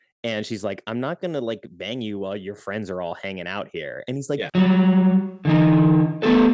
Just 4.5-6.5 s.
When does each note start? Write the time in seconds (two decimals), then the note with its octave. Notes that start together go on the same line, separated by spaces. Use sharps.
4.55 F#3 G3
5.45 D3 E3 D#4
6.22 A3 B3 G4 A4 B4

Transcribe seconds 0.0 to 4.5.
and she's like i'm not gonna like bang you while your friends are all hanging out here and he's like Yeah.